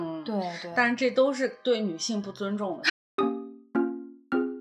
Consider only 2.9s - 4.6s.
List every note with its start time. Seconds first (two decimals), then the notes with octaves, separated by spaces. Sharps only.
3.18 A#3 C#4 G4 D#6
3.75 A#3 C#4 F4 F6
4.32 C4 F4 G#4 F6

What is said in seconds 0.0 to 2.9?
嗯，对对，但是这都是对女性不尊重的。